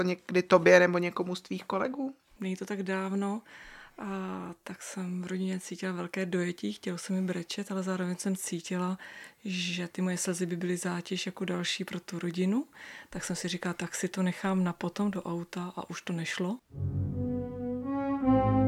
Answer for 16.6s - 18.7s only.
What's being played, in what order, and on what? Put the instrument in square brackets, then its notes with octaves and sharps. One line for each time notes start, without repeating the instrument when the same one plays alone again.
[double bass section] G1 F#2 C#3
B3
C#4
A1 G#2 C4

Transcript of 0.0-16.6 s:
někdy tobě nebo někomu z tvých kolegů? Není to tak dávno, a tak jsem v rodině cítila velké dojetí, chtěl jsem mi brečet, ale zároveň jsem cítila, že ty moje slzy by byly zátěž jako další pro tu rodinu, tak jsem si říkala, tak si to nechám na potom do auta a už to nešlo.